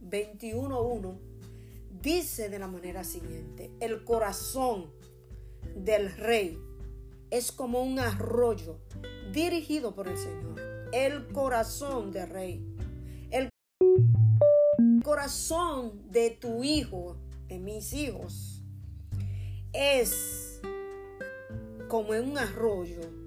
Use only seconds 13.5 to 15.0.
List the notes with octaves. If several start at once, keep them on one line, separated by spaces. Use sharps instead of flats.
F#4
A#2
A2
D5
A#3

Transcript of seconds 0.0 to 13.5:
21.1 dice de la manera siguiente, el corazón del rey es como un arroyo dirigido por el Señor. El corazón del rey, el